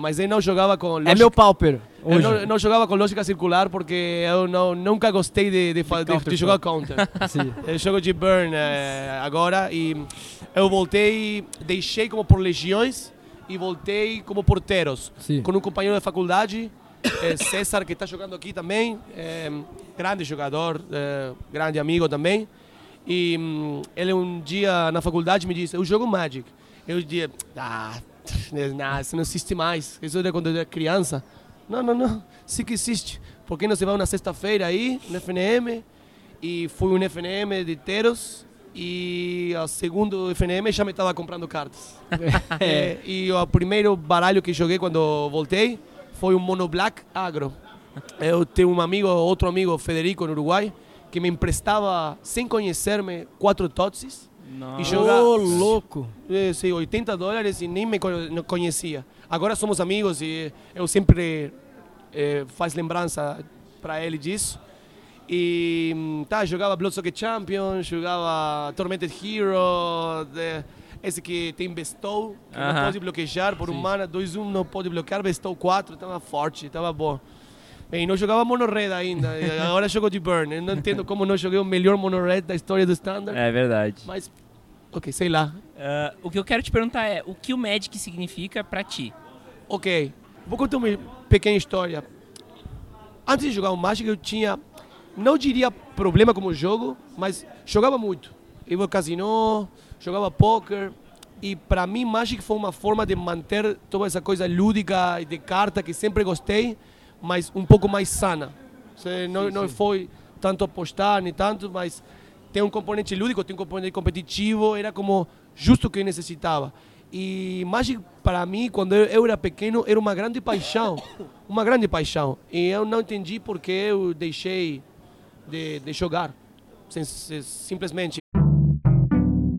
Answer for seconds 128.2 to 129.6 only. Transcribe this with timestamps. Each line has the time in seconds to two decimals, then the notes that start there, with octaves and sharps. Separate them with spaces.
128.35 D2 D3 E3 G3
128.85 G#1 C3 D#3 F3
129.11 D1 F3 F#3 B3 D4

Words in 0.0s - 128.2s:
Mas eu não jogava com É lógica. meu pauper. eu Hoje. não, eu não jogava com lógica circular porque eu não, nunca gostei de, de, de- de counter jogar spell. counter. Sim. eu jogo de burn eh, agora e eu voltei, deixei como por legiões e voltei como porteiros. Sim. Com um companheiro de faculdade, eh, César, que está jogando aqui também, eh, grande jogador, eh, grande amigo também. E hum, ele um dia na faculdade me disse, eu jogo Magic. Eu disse, ah, não, isso não existe mais. Isso era quando eu era criança. Não, não, não, sim que existe. Por que não você vai na sexta-feira aí, no FNM, e fui um FNM de Teros, e ao segundo FNM já me estava comprando cartas. É, e o primeiro baralho que joguei quando voltei foi um Mono Black Agro. Eu tenho um amigo, outro amigo, Federico, no Uruguai, que me emprestava, sem conhecer-me, quatro Totsis. Nossa. E jogar- Ô, louco. Eh, sim, 80 dólares e nem me conhe- não conhecia. Agora somos amigos e eu sempre faz lembrança para ele disso. E hum, tá, jogava Blood Soccer Champion, jogava Tormented Hero, de- esse que tem Bestow, que não Aham. pode bloquear por Sim. um mana, 2-1 não pode bloquear, Bestow 4, estava forte, estava bom. E não jogava Mono Red ainda, agora jogo de Burn. Eu não entendo como não joguei o melhor Mono Red da história do Standard, É verdade. mas, ok, sei lá. Ah, o que eu quero te perguntar é, o que o Magic significa pra ti? Ok, vou contar uma pequena história. Antes de jogar o Magic, eu tinha, não diria problema como jogo, mas jogava muito. Eu ia ao casino, jogava poker, e para mim Magic foi uma forma de manter toda essa coisa lúdica e de carta que sempre gostei, mas um pouco mais sana. Não, não foi tanto apostar, nem tanto, mas tem um componente lúdico, tem um componente competitivo, era como justo o que eu necessitava. E Magic, para mim, quando eu era pequeno, era uma grande paixão. Uma grande paixão. E eu não entendi porque eu deixei de, de jogar. Sim- sim- Simplesmente.